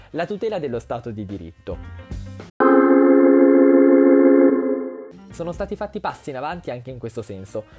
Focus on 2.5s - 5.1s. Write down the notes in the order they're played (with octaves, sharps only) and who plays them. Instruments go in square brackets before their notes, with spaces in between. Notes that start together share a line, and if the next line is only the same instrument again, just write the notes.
[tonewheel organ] C4 C#4 F4 G#4 A4 C5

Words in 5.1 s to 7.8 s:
Sono stati fatti passi in avanti anche in questo senso.